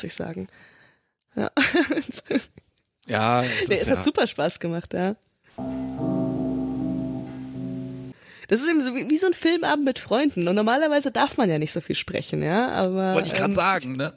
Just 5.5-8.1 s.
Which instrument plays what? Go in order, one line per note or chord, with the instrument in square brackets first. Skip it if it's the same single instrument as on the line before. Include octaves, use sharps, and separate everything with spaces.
[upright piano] C2
C3 D#3 F#3
C2
C3 D#3 F#3
C2
C3 F#3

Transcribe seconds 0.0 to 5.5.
ich sagen. Ja, ja, es nee, es ja hat super Spaß gemacht, ja.